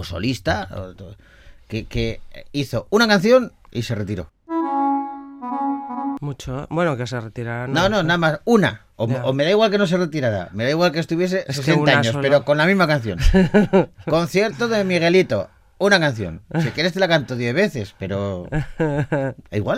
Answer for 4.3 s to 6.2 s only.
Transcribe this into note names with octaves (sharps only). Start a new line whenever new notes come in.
E4
C#4
B3
C#4
B3
C#4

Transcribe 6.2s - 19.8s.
Mucho. Bueno, que se retirarán. No, no, nada más, una. O, o me da igual que no se retirara, me da igual que estuviese Es que 60 una años, sola. pero con la misma canción. Concierto de Miguelito, una canción. Si quieres te la canto 10 veces, pero igual